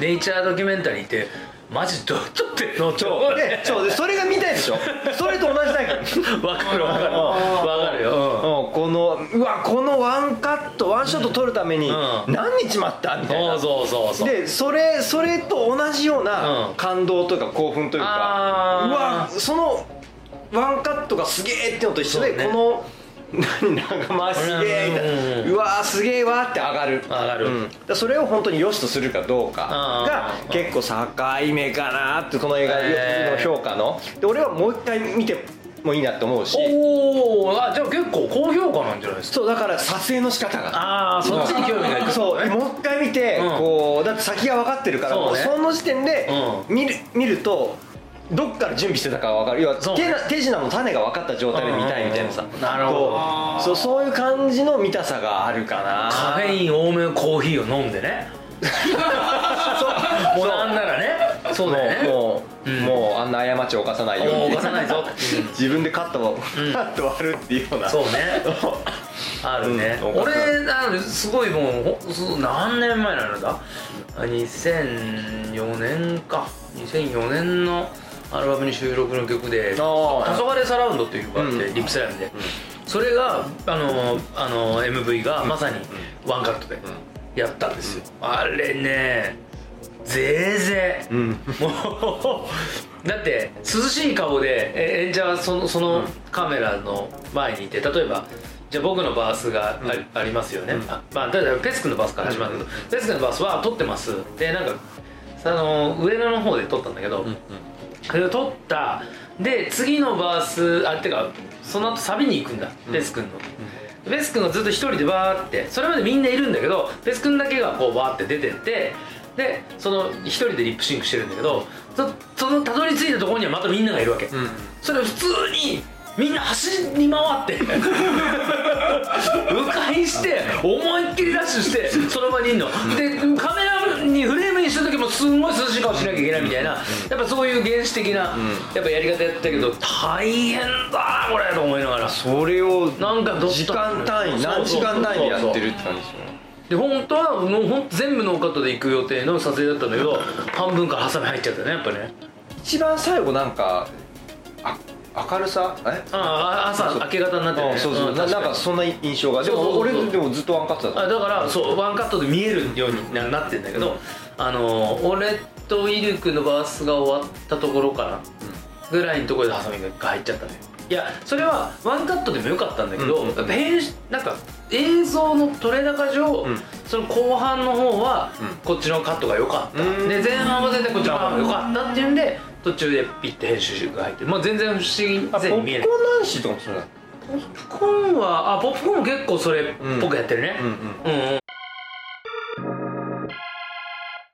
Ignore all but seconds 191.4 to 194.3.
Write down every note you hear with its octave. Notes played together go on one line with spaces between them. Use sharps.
F#5 C6
A4 A#4 D6
C3 F#3 A#3 D#4 G#4
F5 G#5 C6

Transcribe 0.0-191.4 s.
ネイチャードキュメンタリーってマジどう撮ってんのってそう。でそれが見たいでしょ？それと同じだからわかるわかる。わかるよ、うん。このうわこのワンカットワンショット撮るためにうん。何日待った？みたいな、そうそうそうでそれそれと同じようなうん。感動というか興奮というか、うわそのワンカットがすげえってのと一緒で、ね。この何長回しすげえみたいな、ううんわーすげえわーって上がる。上がる。うん、それを本当に良しとするかどうかが結構境目かなってこの映画の評価の。で俺はもう一回見てもいいなって思うし。おおあじゃあ結構高評価なんじゃないですか？そうだから撮影の仕方が。ああそっちに興味がいく。そうもう一回見て、うん。こうだって先が分かってるからそうね。もうその時点でう見る,、見るとどっから準備してたかが分かる。要はそう手な手品の種が分かった状態で見たいみたいなさ、うん。うんうんなるほど。そうそういう感じの見たさがあるかな。カフェイン多めのコーヒーを飲んでね。もうなんならね。そうだよね。もう、うん。もうあんな過ちを犯さないように。犯さないぞ。自分でカットを、ん。カット割るっていうような。そうね。あるね、うん。俺あのすごいもう何年前なのだ？あ2004年か。2004年の アルバムに収録の曲で「黄あ昏サラウンド」っていう曲があって、うん。リップスライムで、それがあのあの MV がまさに ワンカットでやったんですよ、あれねぜいぜい、うん。もう だって涼しい顔でえ演者はそのそのカメラの前にいて例えばじゃあ僕のバースがあ,、ありますよね、あまあだからペスクのバースから始まる。けど、ペスクのバースは撮ってます。でなんかあの上野の方で撮ったんだけど、それを撮った。で次のバースあてかその後サビに行くんだ、ペス君の、ペス君がずっと一人でバーって。それまでみんないるんだけどペス君だけがこうバーって出てって。でその一人でリップシンクしてるんだけどそそのたどり着いたところにはまたみんながいるわけ、それを普通にみんな走り回って。迂回して思いっきりダッシュしてその場にいんの。でカメラにフレームにした時もすんごい涼しい顔しなきゃいけないみたいなやっぱそういう原始的なやっぱやり方やってたけど大変だなこれと思いながら。それをなんか時間単位何時間単位でやってるって感じですよねで本当はもうほんと全部ノーカットで行く予定の撮影だったんだけど半分からハサミ入っちゃったねやっぱね。一番最後なんかあ明るさ？え？ああ朝明け方になってるね。あそうそう、んなんかそんな印象が。でも俺でもずっとワンカットだった。あだからそうワンカットで見えるようにななってんだけど、あの俺とイルクのバースが終わったところかな、ぐらいのところでハサミが入っちゃったのよ。いやそれはワンカットでもよかったんだけど、うん。うんやっぱ編集なんか映像の撮れ高上、ん。その後半の方はうん。こっちのカットが良かった、うん。で前半は全然こっちのカットが良かったっていうんで途中でピッて編集が入ってまあ全然不思議あポップコーンに見えない男子とかもそうだポップコーンはあポップコーンも結構それっぽくやってるね、うんうんうん。